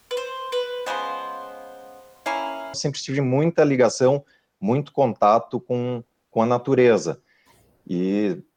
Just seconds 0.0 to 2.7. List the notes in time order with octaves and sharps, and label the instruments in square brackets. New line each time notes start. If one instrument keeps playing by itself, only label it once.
[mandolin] B4
C5
B4
[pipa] C#3 F3 G#3 B3 [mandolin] C5
[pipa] A#3 C#4 E4 [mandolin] F5